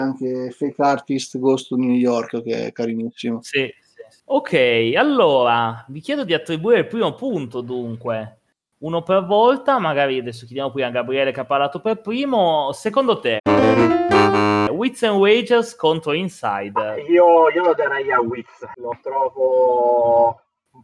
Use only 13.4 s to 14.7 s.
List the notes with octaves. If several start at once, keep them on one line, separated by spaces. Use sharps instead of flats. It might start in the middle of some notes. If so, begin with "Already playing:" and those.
G#2 D4
C4
A2
C4
A#2 E4
F4
G#2 G4
G#2